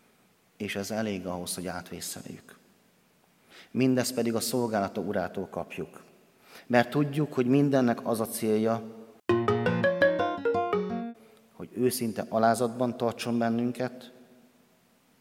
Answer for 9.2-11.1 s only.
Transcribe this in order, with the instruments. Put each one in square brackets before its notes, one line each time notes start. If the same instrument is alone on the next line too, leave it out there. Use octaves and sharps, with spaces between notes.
[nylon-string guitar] A#2 [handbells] F4
[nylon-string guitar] A#2 [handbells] G#4
[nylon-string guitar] F3 [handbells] B4
[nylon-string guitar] F3 [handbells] C#5
[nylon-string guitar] D#4 [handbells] C#5
[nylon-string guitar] F4 [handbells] B4
[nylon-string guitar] C#4
[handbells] A#4
[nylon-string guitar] F4
[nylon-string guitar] F#3 [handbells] G#4
[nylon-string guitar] A#3